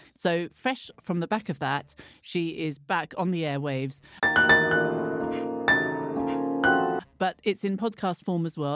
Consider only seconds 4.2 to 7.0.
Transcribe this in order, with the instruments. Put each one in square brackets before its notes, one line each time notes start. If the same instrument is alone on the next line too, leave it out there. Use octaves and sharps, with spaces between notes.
[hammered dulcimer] D#3 A#3 D#4 A#4 [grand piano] A6
[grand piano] F#6
A6
[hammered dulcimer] A#2 A3 C#4 F4 [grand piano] F#6
[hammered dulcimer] F3 A#3 D#4
[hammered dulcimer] C#3 A3 D#4 A#4 [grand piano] A6
[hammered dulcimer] F3 A#3 C#4
[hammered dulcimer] F3 C4 F#4 A4 [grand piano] F#6